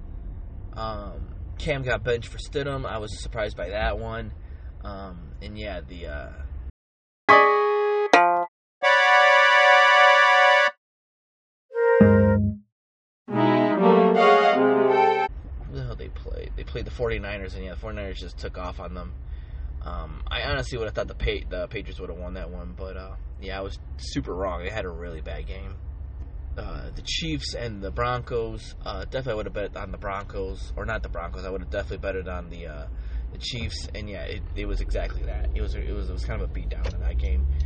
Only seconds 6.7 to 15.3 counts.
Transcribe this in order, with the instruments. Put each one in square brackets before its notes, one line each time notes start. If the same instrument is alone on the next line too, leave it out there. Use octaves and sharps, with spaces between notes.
[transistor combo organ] G#4 [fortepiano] D5 D#5 G#5 [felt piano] C#6 B6
[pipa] F3
[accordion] C#5 D5 F#5 B5 D6
[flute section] A#4 C5
[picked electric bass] D1 G2 G#3
[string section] B2 G#3 D#4 E4
F#3 G3 A3 A#3
G#4 C#5 D#5 F5 F#5
C3 G#3
A4 G5